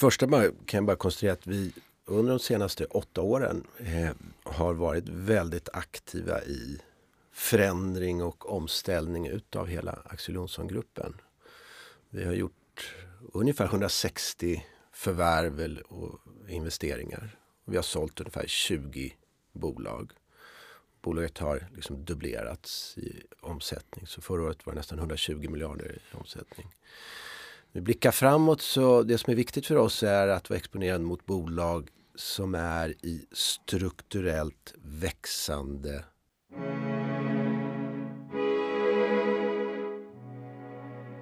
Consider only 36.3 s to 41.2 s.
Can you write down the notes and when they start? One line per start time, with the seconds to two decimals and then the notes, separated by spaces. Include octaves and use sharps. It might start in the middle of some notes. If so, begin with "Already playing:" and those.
36.54 C#3 E3 A3 C#4
38.32 G#3 C#4 E4 G#4 B4
40.11 B2 G#3 C#4